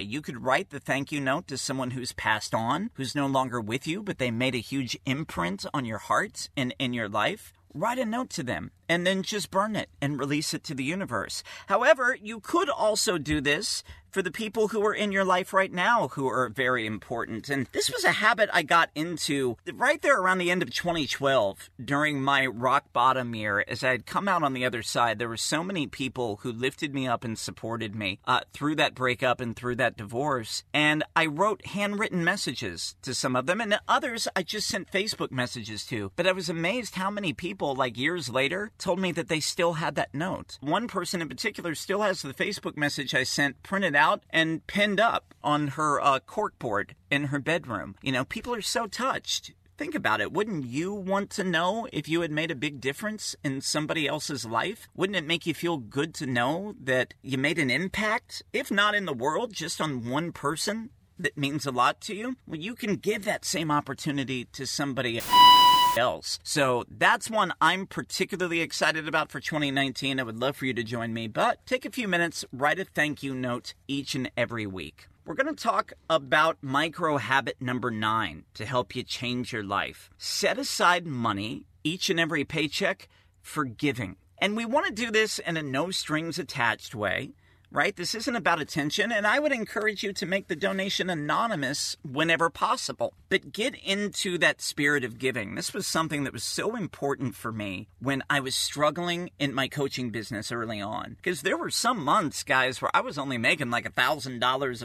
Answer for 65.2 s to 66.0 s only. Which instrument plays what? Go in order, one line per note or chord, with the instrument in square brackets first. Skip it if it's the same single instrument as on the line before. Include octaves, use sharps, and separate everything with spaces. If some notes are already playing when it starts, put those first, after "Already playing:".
[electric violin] B5